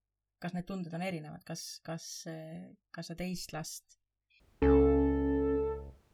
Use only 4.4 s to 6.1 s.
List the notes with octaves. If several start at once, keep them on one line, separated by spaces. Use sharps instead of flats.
C#2 C#4 A4